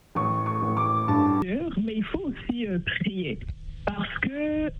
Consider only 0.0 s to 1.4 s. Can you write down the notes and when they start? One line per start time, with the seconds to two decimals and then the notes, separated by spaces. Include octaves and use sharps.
0.15 A1 C#6
0.46 C#6
0.62 A1
0.77 D6
1.08 G2 A5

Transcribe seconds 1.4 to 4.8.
sûr, mais il faut aussi euh, prier. Parce que